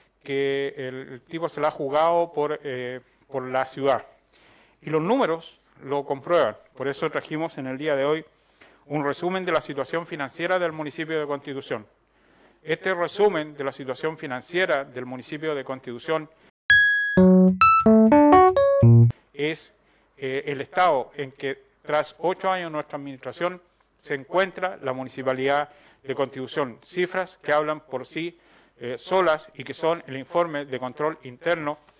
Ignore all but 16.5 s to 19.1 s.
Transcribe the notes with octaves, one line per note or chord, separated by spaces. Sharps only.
G#6
F#3
E6
A3
D4
F#4
C#5
A#2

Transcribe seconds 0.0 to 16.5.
que el, tipo se la ha jugado por, por la ciudad. Y los números lo comprueban. Por eso trajimos en el día de hoy un resumen de la situación financiera del municipio de Constitución. Este resumen de la situación financiera del municipio de Constitución